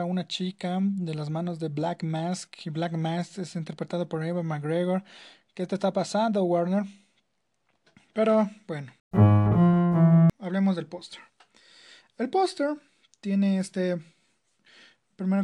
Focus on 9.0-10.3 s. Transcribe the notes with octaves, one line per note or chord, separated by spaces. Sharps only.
G#2
F3
E3